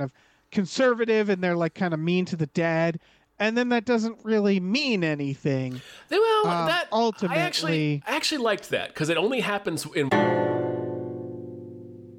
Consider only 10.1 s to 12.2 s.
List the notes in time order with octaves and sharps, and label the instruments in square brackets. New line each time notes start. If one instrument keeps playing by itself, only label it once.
[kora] G#2 B2 F3 D4